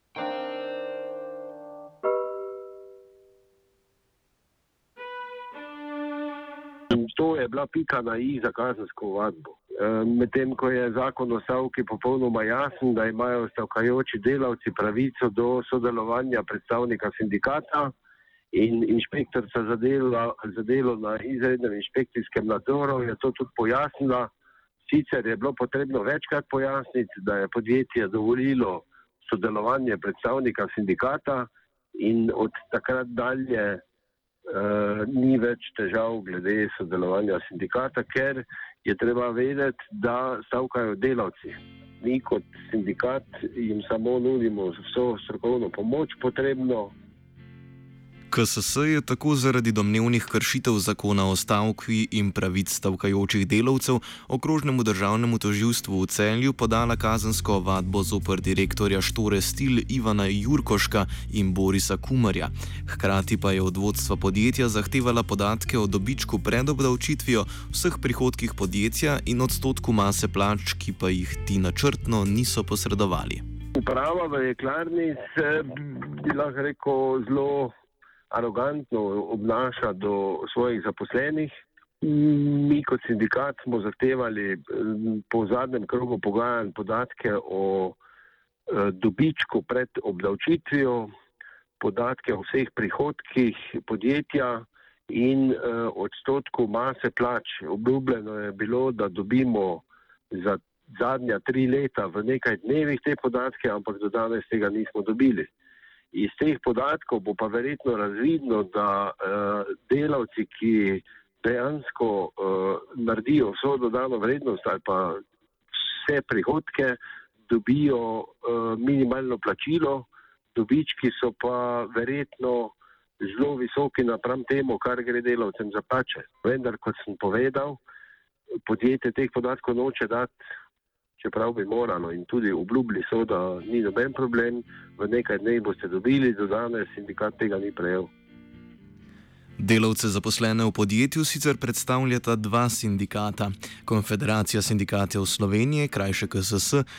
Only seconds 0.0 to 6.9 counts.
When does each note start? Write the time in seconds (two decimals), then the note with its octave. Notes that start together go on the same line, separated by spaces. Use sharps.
0.16 D#3 D4 C5 F5 G5
2.03 G4 B4 D#5 B5 E6
4.98 B4
5.54 D4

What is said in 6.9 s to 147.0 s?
In to je bila pika na i za kazensko vadbo. E, medtem, ko je zakon o stavki popolnoma jasen, da imajo stavkajoči delavci pravico do sodelovanja predstavnika sindikata in inšpektorca za delo, za delo na izrednem inšpekcijskem nadzoru, je to tudi pojasnila. Sicer je bilo potrebno večkrat pojasniti, da je podjetje dovolilo sodelovanje predstavnika sindikata in od takrat dalje uh, ni več težav glede sodelovanja sindikata, ker je treba vedeti, da stavkajo delavci. Mi kot sindikat jim samo nudimo vso strokovno pomoč potrebno, KSS je tako zaradi domnevnih kršitev zakona o stavki in pravic stavkajočih delavcev okrožnemu državnemu toživstvu v celju podala kazensko vadbo zoper direktorja Štore Stil Ivana Jurkoška in Borisa Kumarja. Hkrati pa je od vodstva podjetja zahtevala podatke o dobičku pred obdavčitvijo vseh prihodkih podjetja in odstotku mase plač, ki pa jih ti načrtno niso posredovali. Uprava v jeklarni se bi lahko rekel zelo arogantno obnaša do svojih zaposlenih. Mi kot sindikat smo zahtevali po zadnjem krogu pogajanj podatke o e, dobičku pred obdavčitvijo, podatke o vseh prihodkih podjetja in e, odstotku mase plač. Obljubljeno je bilo, da dobimo za zadnja tri leta v nekaj dnevih te podatke, ampak do danes tega nismo dobili. Iz teh podatkov bo pa verjetno razvidno, da uh, delavci, ki dejansko uh, naredijo vso dodano vrednost ali pa vse prihodke, dobijo uh, minimalno plačilo, dobički so pa verjetno zelo visoki napram temu, kar gre delavcem za plače. Vendar, kot sem povedal, podjetje teh podatkov noče dati čeprav bi moralo in tudi obljubili so, da ni noben problem, v nekaj dneh boste dobili, do danes sindikat tega ni prejel. Delavce zaposlene v podjetju sicer predstavljata dva sindikata: Konfederacija sindikatov Slovenije, krajše KSS,